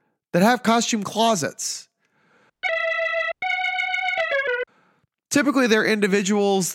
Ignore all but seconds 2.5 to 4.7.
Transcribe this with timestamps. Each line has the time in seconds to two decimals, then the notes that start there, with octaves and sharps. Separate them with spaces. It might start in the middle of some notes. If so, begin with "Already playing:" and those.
2.63 F#5
2.69 E5
3.42 F#5
4.17 E5
4.31 C#5
4.47 B4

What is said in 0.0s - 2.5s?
that have costume closets.